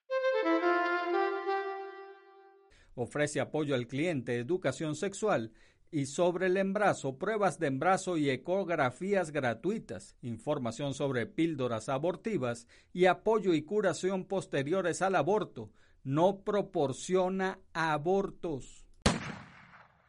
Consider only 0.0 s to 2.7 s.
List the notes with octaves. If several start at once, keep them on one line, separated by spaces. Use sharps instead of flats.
C5
C5
A4
E4
F4
G4
G4